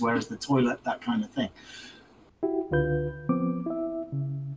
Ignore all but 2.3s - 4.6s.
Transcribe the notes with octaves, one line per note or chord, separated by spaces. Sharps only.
E4 F#4 G4
C#2 D3 F4 B4 G6
F3 B3 C4 D6
E4 E5
C#3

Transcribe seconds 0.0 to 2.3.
where is the toilet, that kind of thing.